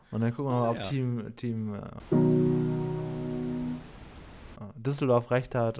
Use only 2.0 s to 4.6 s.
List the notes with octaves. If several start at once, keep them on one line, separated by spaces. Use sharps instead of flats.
B2 D#3 F#3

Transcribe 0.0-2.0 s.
Und dann gucken wir mal, ob Ja. Team, Team äh,